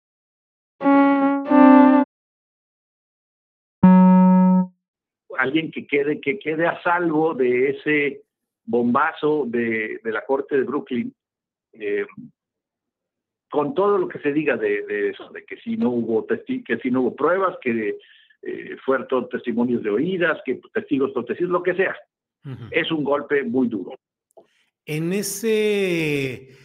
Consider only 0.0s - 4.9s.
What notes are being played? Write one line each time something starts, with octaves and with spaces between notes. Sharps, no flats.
C#4
C4 D4
F#3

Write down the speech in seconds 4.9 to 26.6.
alguien que quede, que quede a salvo de ese bombazo de, de la corte de Brooklyn, eh, con todo lo que se diga de, de, eso, de que si no hubo testi que si no hubo pruebas, que eh, fueron testimonios de oídas, que testigos protegidos, lo que sea. Uh -huh. Es un golpe muy duro. En ese